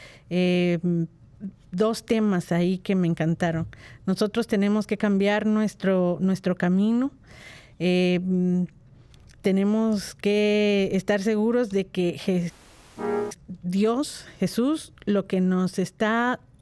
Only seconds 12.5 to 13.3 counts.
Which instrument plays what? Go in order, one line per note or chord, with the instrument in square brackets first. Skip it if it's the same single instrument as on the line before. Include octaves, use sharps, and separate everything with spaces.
[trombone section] A#2 G3 A#3 D#4 G#4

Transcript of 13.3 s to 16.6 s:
Dios, Jesús, lo que nos está